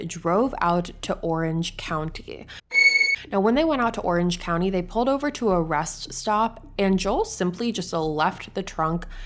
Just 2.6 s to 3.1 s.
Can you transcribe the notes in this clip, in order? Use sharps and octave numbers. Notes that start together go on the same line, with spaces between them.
C#7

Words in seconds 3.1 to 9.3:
Now, when they went out to Orange County, they pulled over to a rest stop, and Joel simply just left the trunk